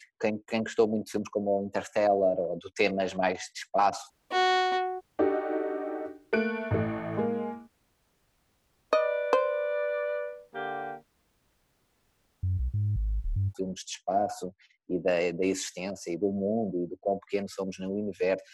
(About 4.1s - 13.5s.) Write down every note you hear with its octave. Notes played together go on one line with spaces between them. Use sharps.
F#4
D4 D#4 F#4 G4 A4
A3 A#3 F#6 D7
A1 A3
G#3 A#3
B4 D5 D#5
C5
D3 A#3 G4
F#2
B1
G#2
G#1
D1
G2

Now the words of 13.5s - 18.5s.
filmes de espaço, e da, da existência e do mundo e do quão pequeno somos no universo.